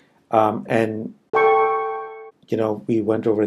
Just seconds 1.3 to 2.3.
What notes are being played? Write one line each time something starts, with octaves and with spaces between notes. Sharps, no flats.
A4 G5 C#6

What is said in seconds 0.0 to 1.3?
Um, and,